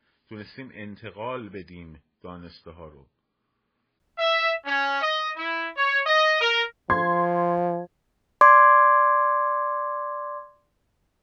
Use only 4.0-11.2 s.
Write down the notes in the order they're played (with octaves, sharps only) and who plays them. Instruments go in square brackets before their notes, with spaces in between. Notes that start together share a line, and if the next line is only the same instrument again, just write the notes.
[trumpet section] E5
C#4
D#5
E4
C#5
D#5
A#4
[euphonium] F3 [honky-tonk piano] C6 G#6
[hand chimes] D5 C6 D6 G#6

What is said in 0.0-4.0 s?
تونستیم انتقال بدیم دانسته ها رو.